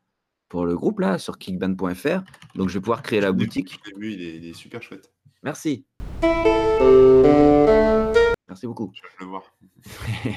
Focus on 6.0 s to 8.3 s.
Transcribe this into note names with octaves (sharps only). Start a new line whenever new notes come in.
E4
A4
C3
D3
A3
A#4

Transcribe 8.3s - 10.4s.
merci beaucoup. Je vais le voir.